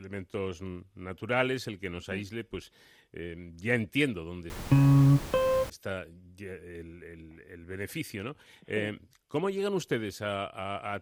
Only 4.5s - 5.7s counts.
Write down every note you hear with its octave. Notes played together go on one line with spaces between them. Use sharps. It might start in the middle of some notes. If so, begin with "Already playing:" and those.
C#3
C5